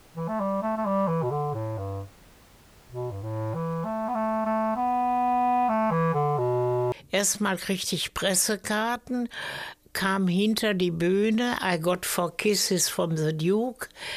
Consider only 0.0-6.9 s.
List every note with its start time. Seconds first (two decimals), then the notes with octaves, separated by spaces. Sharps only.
0.16 E3
0.28 A3
0.40 G3
0.62 A3
0.77 A3
0.85 G3
1.08 E3
1.23 B2
1.31 D3
1.54 A2
1.78 G2
2.92 B2
3.11 G2
3.23 A2
3.54 E3
3.85 A3
4.08 B3
4.15 A3
4.46 A3
4.76 B3
5.68 A3
5.91 E3
6.14 D3
6.38 B2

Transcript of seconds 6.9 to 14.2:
erstmal ich Pressekarten, kam hinter die Bühne, I Got Four Kisses from the Duke.